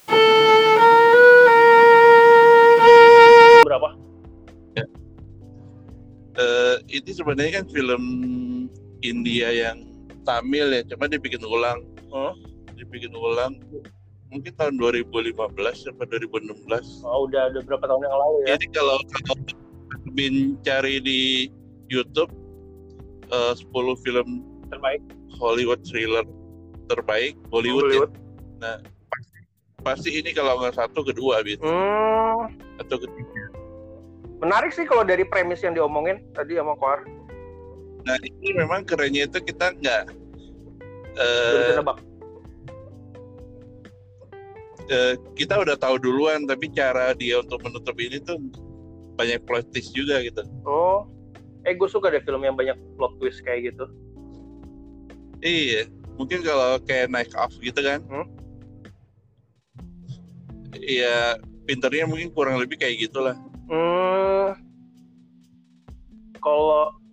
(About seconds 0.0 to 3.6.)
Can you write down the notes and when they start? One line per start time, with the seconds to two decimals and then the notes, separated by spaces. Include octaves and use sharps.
0.10 A4
0.78 A#4
1.12 B4
1.46 A#4
2.80 A#4